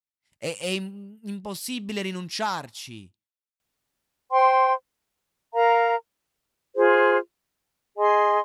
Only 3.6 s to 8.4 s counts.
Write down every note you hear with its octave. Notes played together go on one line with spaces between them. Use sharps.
C5 G5 C6
A#4 F5 A#5
F4 G#4 C5
G#4 D#5 G#5 C6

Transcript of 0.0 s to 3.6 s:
È, è impossibile rinunciarci,